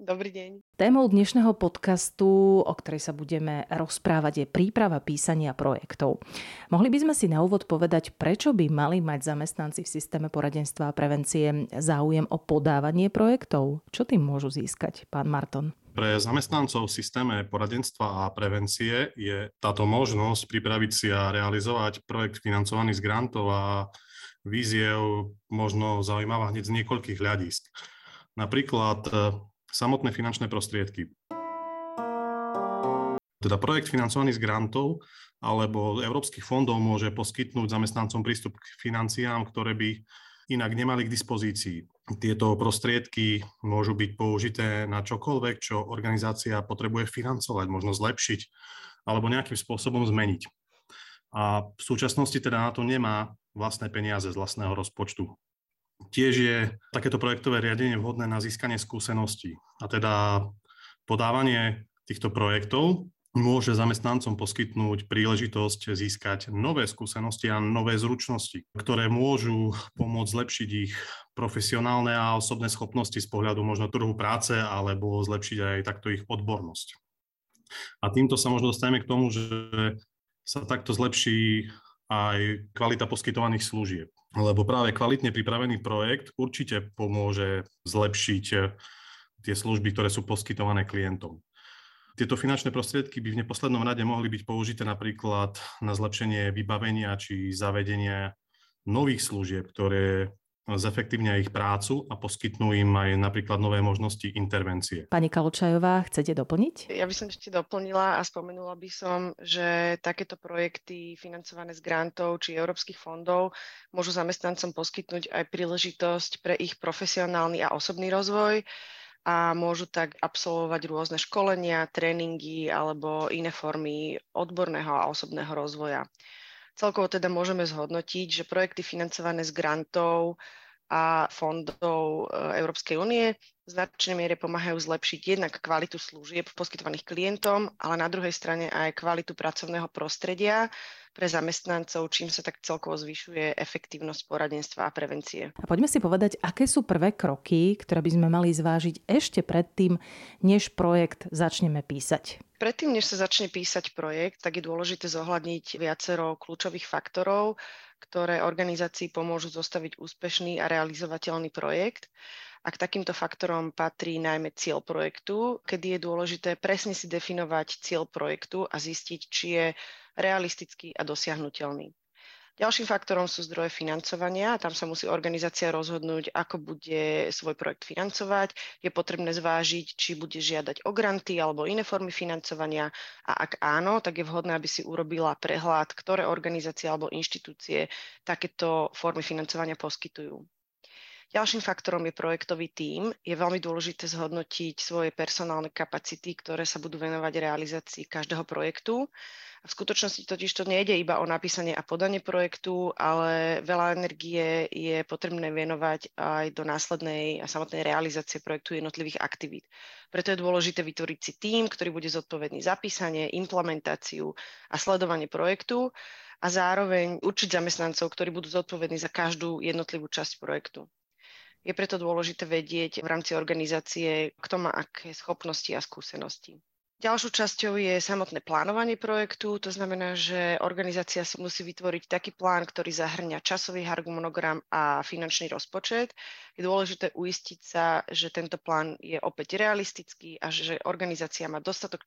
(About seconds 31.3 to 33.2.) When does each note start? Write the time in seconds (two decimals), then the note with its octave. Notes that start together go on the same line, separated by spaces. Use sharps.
31.31 E4
31.97 A#3
32.54 G3
32.83 C3